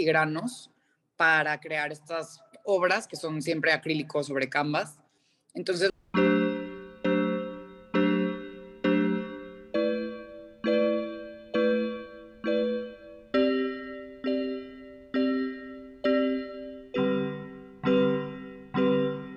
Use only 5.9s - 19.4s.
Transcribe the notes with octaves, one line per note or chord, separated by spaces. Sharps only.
F#3 A3 D4 G4 C5
F#3 A3 D4 G4 C5
F#3 A3 D4 G4 C5
F#3 A3 D4 G4 C5
A3 E4 B4 D5
A3 E4 B4 D5
A3 E4 B4 D5
A3 E4 B4 D5
C4 G4 D5
C4 G4 D5
C4 G4 D5
C4 G4 D5
D3 G3 C4 G4 B4
D3 G3 C4 G4 B4
D3 G3 C4 G4 B4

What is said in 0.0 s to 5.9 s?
y granos para crear estas obras que son siempre acrílicos sobre canvas. Entonces